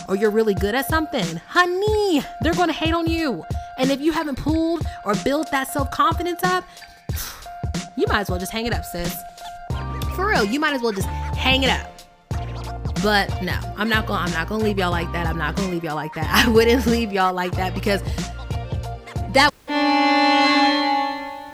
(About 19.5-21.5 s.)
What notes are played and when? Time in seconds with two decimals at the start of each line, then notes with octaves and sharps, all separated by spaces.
19.69 C#4 D4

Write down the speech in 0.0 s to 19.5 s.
or you're really good at something, honey, they're going to hate on you. And if you haven't pulled or built that self confidence up, you might as well just hang it up, sis. For real, you might as well just hang it up. But no, I'm not gonna. I'm not going to leave y'all like that. I'm not going to leave y'all like that. I wouldn't leave y'all like that because that